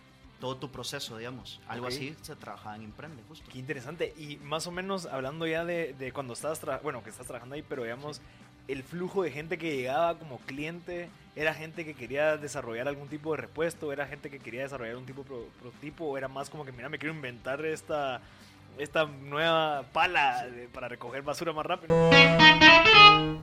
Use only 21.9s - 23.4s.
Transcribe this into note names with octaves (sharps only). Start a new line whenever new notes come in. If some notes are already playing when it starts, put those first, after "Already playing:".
Already playing: E3
C#4
D#4
D#4
E4
A4
D#3 G#4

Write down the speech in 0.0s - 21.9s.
todo tu proceso, digamos. Algo así se trabajaba en Imprende, justo. Qué interesante. Y más o menos hablando ya de, de cuando estabas, bueno, que estás trabajando ahí, pero digamos, el flujo de gente que llegaba como cliente, era gente que quería desarrollar algún tipo de repuesto, era gente que quería desarrollar un tipo de pro- prototipo, o era más como que, mira, me quiero inventar esta, esta nueva pala de- para recoger basura más rápido.